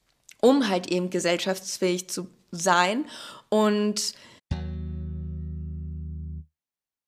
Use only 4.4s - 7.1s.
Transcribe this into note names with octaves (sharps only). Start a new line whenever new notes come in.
D#2 F#3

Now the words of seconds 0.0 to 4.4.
um halt eben gesellschaftsfähig zu sein. Und